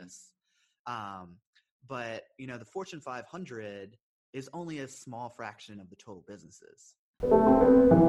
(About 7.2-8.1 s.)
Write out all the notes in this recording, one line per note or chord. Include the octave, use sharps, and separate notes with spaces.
B3
A3
C4
B3
E3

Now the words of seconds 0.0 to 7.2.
this. Um, but you know, the Fortune 500 is only a small fraction of the total businesses.